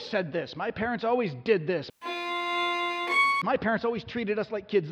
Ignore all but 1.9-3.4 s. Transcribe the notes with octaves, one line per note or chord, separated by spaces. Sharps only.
F4
C#6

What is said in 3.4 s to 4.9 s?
My parents always treated us like kids